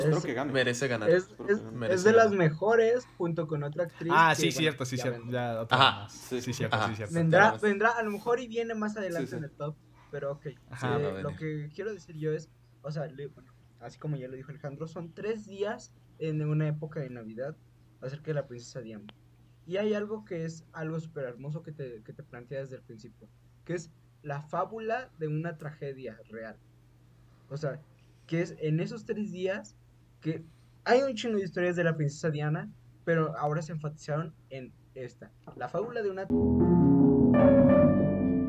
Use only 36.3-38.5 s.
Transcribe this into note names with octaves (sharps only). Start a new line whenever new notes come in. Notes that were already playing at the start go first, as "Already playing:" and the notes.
Already playing: E2
E1
F3
C#3
E2
E1
D5
F2 C#5
G1
D5
G1
D3
F2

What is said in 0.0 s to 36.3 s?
espero Es- que gane. merece ganar. Es, es- gane. Merece es de las mejores junto con otra actriz. Ah, que, sí, bueno, cierto, sí, ya cierto. vendrá. Ya, otra Ajá. más. Sí. Sí, cierto, Ajá. sí, cierto. Vendrá, vendrá, a lo mejor y viene más adelante Sí, sí. en el top, pero ok. Ajá. Eh, lo que quiero decir yo es, o sea, le- bueno, así como ya lo dijo Alejandro, son tres días en una época de Navidad acerca de la princesa Diana. Y hay algo que es algo súper hermoso que te, que te plantea desde el principio, que es la fábula de una tragedia real. O sea, que es en esos tres días que hay un chingo de historias de la princesa Diana, pero ahora se enfatizaron en esta, la fábula de una